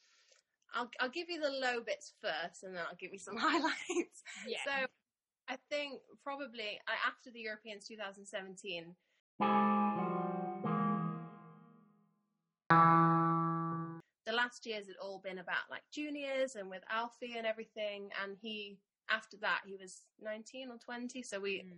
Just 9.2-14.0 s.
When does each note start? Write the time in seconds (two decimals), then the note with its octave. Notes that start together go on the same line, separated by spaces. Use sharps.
9.40 G#3 E4 G4 A4 C5 G#5
9.95 F3 G3 F#4
10.64 E3 G#3 A#3
12.70 E3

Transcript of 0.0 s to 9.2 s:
I'll I'll give you the low bits first, and then I'll give you some highlights. Yeah. So I think probably after the Europeans 2017,